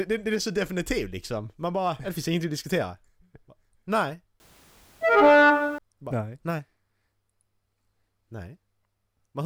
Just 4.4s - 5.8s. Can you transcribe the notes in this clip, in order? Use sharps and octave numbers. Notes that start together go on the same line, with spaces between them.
E5
A#4
G#4
D4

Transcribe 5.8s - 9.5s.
Bara, Nej. Nej. Nej. Man